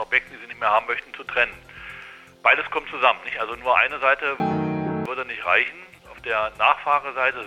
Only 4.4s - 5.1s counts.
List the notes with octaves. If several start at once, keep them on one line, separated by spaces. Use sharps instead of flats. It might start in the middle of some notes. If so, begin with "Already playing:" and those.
Already playing: D#3 F#3 A3 G5 G#5
D#3
F#3 A3